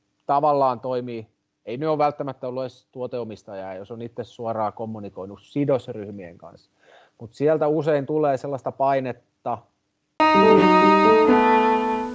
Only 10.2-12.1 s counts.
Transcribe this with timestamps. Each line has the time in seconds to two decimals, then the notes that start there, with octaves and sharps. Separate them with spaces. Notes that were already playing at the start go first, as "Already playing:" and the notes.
Already playing: D#4
10.35 G3
10.43 A3
10.50 G3
10.58 F#3 D#4
10.81 G3
11.05 A3
11.28 A3 B3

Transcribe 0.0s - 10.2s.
tavallaan toimii, ei ne ole välttämättä ollut edes tuoteomistajaa, jos on itse suoraan kommunikoinut sidosryhmien kanssa. Mutta sieltä usein tulee sellaista painetta,